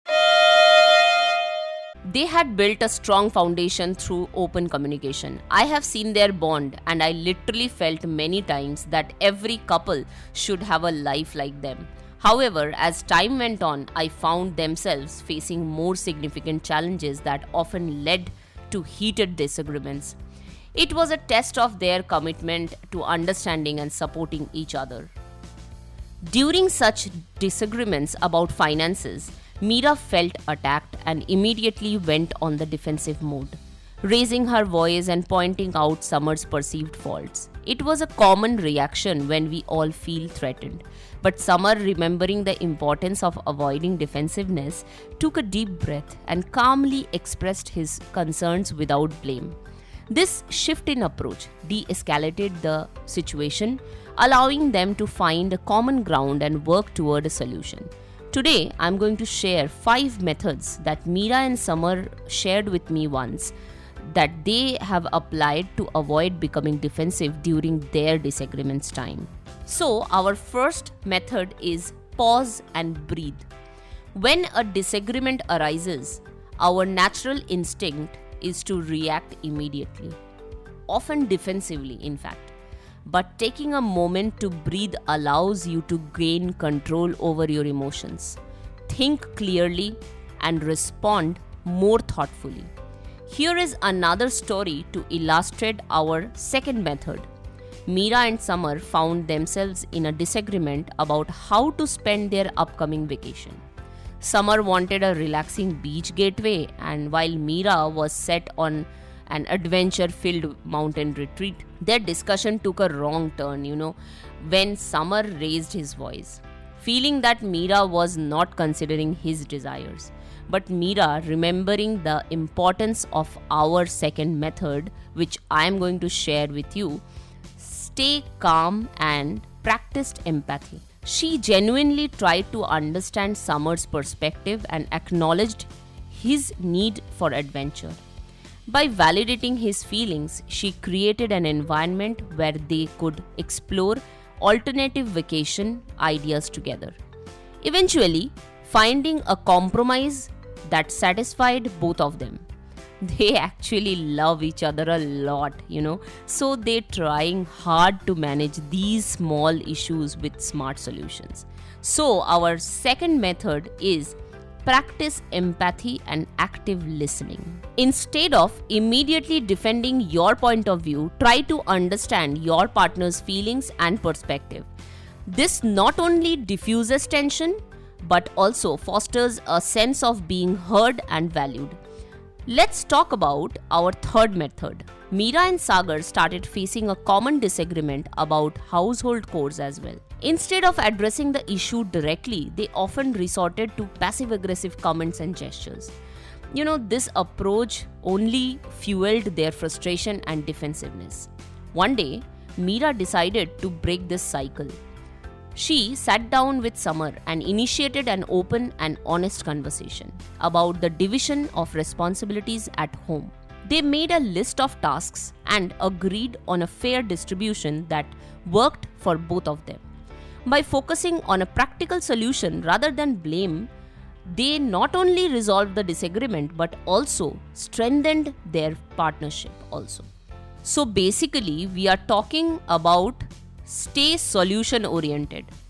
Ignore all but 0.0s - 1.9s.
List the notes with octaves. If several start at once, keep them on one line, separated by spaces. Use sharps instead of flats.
D#5 F5